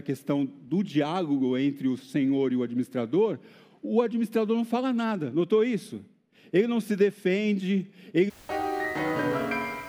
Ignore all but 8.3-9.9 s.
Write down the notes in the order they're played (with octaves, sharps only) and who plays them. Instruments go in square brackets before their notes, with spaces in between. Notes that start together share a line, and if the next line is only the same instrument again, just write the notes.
[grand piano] D#4 F#4 G4
A#6 B6
D#3 F#3 D#4 B4
B2 D3 C#4 B4 G6
C#3 A#3 E5
E5 B5 G6 C7 D7